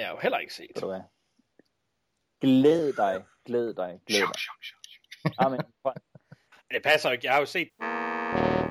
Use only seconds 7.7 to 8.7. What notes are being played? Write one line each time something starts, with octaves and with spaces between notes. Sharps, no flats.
E2 A#3
D#1 F#3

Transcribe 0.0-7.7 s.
jeg jo heller ikke set. Ved du hvad? Glæd dig, glæd dig, glæd dig. Amen. Det passer ikke. Jeg har jo set,